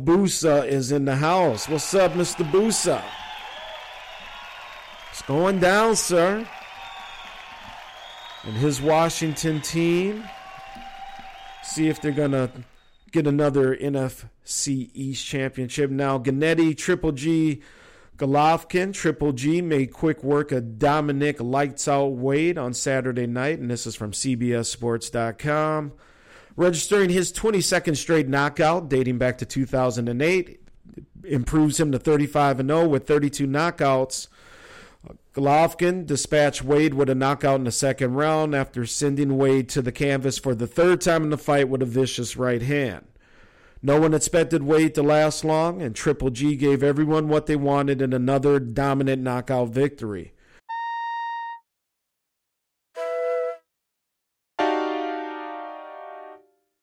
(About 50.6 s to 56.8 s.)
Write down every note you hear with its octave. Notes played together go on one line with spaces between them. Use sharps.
A#5
B4 E5
D#4 F#4 G4 D5 F5 A5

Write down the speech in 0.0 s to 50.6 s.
Busa is in the house. What's up, Mr. Busa? It's going down, sir. And his Washington team. See if they're going to get another NFC East championship. Now, Gennady, Triple G, Golovkin, Triple G made quick work of Dominic Lights Out Wade on Saturday night, and this is from CBSSports.com. Registering his 22nd straight knockout dating back to 2008, improves him to 35 and 0 with 32 knockouts. Golovkin dispatched Wade with a knockout in the second round after sending Wade to the canvas for the third time in the fight with a vicious right hand. No one expected Wade to last long, and Triple G gave everyone what they wanted in another dominant knockout victory.